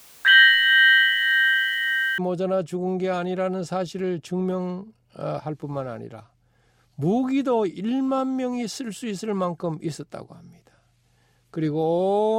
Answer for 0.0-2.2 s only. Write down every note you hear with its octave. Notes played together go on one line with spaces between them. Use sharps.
G6 G#6 A#6 B6 F#7 G7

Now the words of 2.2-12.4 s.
모자라 죽은 게 아니라는 사실을 증명할 뿐만 아니라 무기도 1만 명이 쓸수 있을 만큼 있었다고 합니다. 그리고